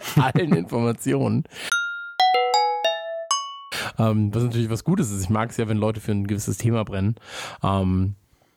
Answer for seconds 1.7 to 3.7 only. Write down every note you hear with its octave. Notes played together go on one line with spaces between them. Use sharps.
F6
F#5
B4
G#5
E5
C#6